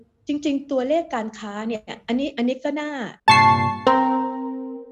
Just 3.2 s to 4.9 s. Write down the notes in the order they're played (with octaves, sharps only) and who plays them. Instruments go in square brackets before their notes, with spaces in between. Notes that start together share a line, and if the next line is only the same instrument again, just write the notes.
[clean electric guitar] C2 G2 A#2 [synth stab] A5 C#6 C7
[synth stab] C4 [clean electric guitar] A#4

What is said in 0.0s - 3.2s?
จริง ๆ ตัวเลขการค้าเนี่ยอันนี้อันนี้ก็น่า